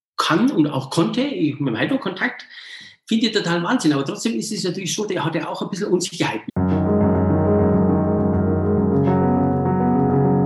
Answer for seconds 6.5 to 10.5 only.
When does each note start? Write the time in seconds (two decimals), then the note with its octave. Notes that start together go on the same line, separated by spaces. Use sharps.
6.56 F#2
6.72 D#3
6.86 G#3
7.01 F#2
7.15 F#2
7.30 D#3
7.45 G#3
7.59 F#2
7.74 F#2
7.89 D#3
8.03 G#3
8.18 F#2
8.33 F#2
8.47 D#3
8.63 G#3
8.77 F#2
8.92 C#3
9.07 F#3
9.22 B3
9.36 C#3
9.51 C#3
9.65 F#3
9.80 B3
9.95 C#3
10.10 C#3
10.24 F#3